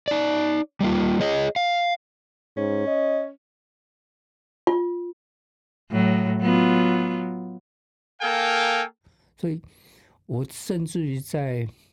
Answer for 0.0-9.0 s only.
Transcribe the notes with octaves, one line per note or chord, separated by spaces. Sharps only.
D#4 D5
G3 A#3 F4
G#4 C#5 D#5
F5
G#2 C#4
D#5
F4
A2 F#3
F#3 B3 F4
A#3 A4 A#4 F5 G5 G#5